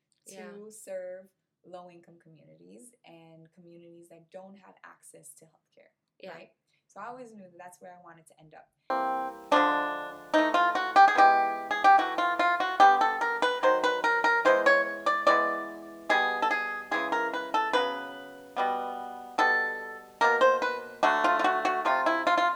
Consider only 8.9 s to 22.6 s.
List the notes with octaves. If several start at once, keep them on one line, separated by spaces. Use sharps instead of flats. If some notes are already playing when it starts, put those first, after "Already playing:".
Already playing: E3 G3 A#3 C4
D3 F3 G#3 D4
E3 A3 D#4
F4
F#4
G4
G#4
E3 G#3 B3 G4
G#4
G4
E3 A3 F#4
F4
F4
F#4
D3 G3 B3 G4
A4
A#4
B4
D#3 F#3 C5
B4
A#4
A#4
E3 G#3 B3 C5
C#5
D5
E3 G#3 B3 D5
B2 G3 B3 G#4
A4
G#4
C#3 E3 G#3 G#4
A#4
B4
A4
C#3 F#3 B3 B4
B2 G3 B3
B2 G3 B3 A4
B2 G3 A#3 A#4
C5
B4
D3 F#3 A3 F#4
F4
F4
F#4
F#4
C3 F3 A3 F4
E4
F4
F4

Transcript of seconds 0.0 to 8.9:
to Yeah. serve low income communities and communities that don't have access to healthcare. yeah. Right? So I always knew that that's where I wanted to end up